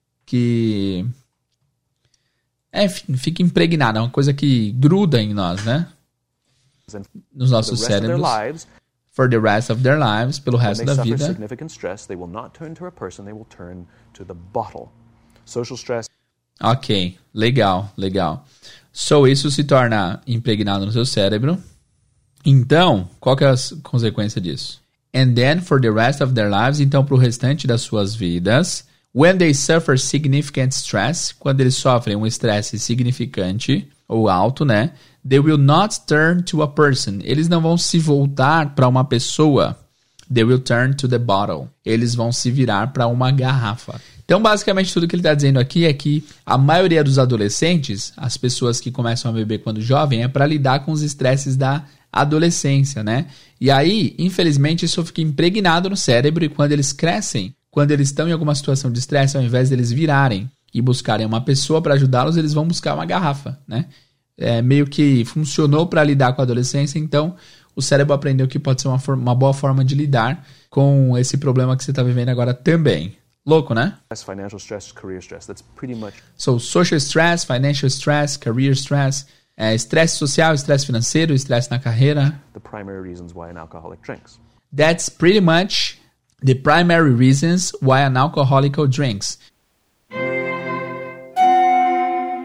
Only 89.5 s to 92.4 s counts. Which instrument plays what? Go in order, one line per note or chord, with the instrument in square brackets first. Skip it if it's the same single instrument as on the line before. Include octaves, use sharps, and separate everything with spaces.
[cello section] C3 F3 C5
[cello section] C4 F4 [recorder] F#5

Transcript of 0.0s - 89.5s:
que é, fica impregnado, é uma coisa que gruda em nós, né? Nos nossos cérebros for the rest of their lives, pelo resto da vida. significant stress, they will not turn to a person, they will turn to the bottle. Social stress. Ok, legal, legal. So, isso se torna impregnado no seu cérebro. Então, qual que é a consequência disso? And then, for the rest of their lives, então, para o restante das suas vidas, when they suffer significant stress, quando eles sofrem um estresse significante ou alto, né? They will not turn to a person. Eles não vão se voltar para uma pessoa. They will turn to the bottle. Eles vão se virar para uma garrafa. Então, basicamente, tudo que ele está dizendo aqui é que a maioria dos adolescentes, as pessoas que começam a beber quando jovem, é para lidar com os estresses da adolescência, né? E aí, infelizmente, isso fica impregnado no cérebro e quando eles crescem, quando eles estão em alguma situação de estresse, ao invés deles virarem e buscarem uma pessoa para ajudá-los, eles vão buscar uma garrafa, né? é, meio que funcionou para lidar com a adolescência, então o cérebro aprendeu que pode ser uma, uma boa forma de lidar com esse problema que você está vivendo agora também. Louco, né? financial stress, career stress. That's pretty much So, social stress, financial stress, career stress, é, estresse social, estresse financeiro, estresse na carreira. the primary reasons why an alcoholic drinks. That's pretty much the primary reasons why an alcoholic drinks.